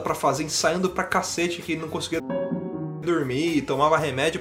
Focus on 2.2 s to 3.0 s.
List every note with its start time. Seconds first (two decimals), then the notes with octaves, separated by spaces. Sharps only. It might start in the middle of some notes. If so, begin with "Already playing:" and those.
Already playing: C3
2.29 F#3 C#5
2.51 F#3
2.73 D#3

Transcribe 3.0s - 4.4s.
dormir, tomava remédio